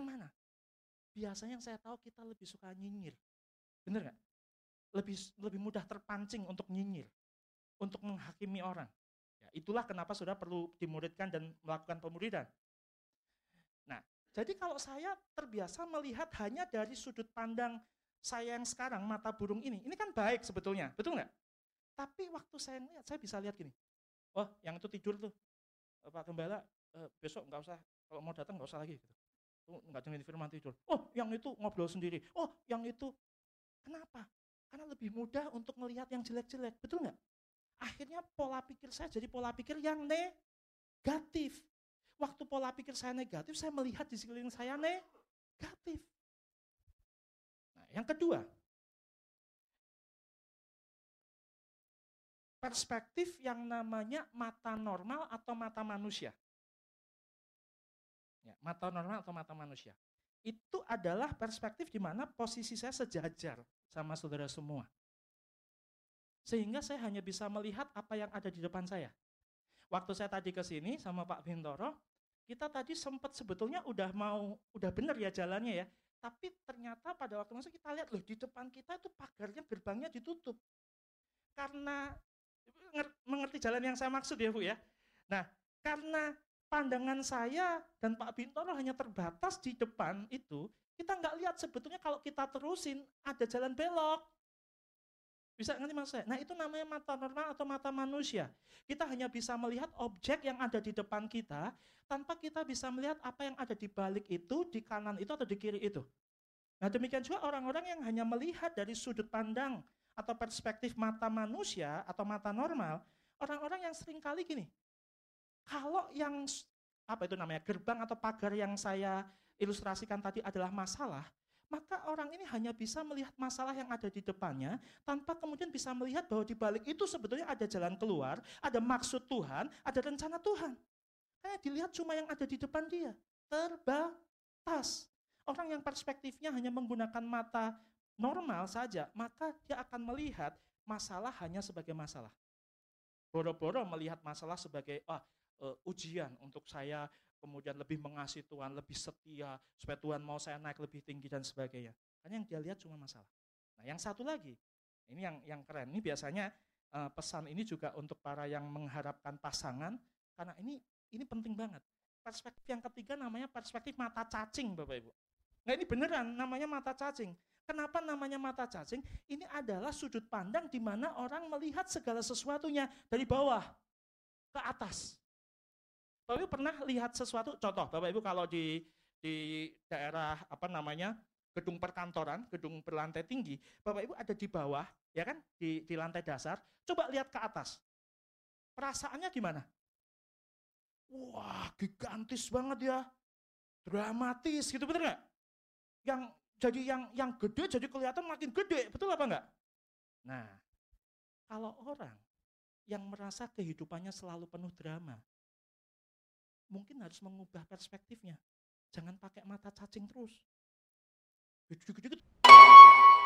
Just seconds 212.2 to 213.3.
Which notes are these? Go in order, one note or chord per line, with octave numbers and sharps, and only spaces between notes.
B5 C#6